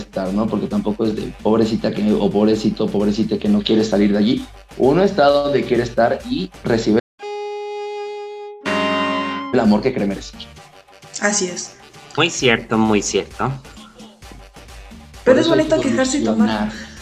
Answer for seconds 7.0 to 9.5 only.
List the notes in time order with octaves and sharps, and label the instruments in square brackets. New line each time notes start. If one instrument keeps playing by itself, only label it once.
[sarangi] G#4
[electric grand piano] G2 F#3 G#3 [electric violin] C#4 C6 [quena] D#5 [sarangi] A#5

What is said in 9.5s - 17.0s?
el amor que cree merecer. Así es. Muy cierto, muy cierto. Pero Por es bonito que quejarse y tomar.